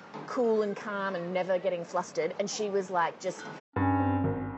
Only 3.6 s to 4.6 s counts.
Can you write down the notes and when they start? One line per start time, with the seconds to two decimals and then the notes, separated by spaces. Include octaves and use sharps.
3.76 G2 C#4
4.00 C4
4.24 G#1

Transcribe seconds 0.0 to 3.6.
cool and calm and never getting flustered and she was like just